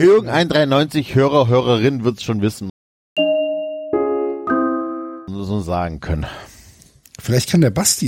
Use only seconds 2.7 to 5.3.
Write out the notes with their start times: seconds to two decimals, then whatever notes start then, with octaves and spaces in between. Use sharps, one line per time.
3.17 D4 D#5 F7
3.93 C#4 F4 G#4
4.47 C4 E4 D#6 G6